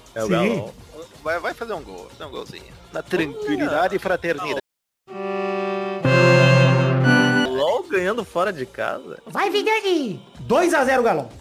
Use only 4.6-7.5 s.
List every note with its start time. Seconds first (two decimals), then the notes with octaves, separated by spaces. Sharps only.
5.12 G3 F#4
6.05 C3 E3 F3 F4 C5 C#5
7.03 G3 B3 D4 F#6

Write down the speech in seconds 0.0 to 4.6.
É o Sim. Galão. vai, vai fazer um gol, fazer um golzinho. Na tranquilidade e fraternidade.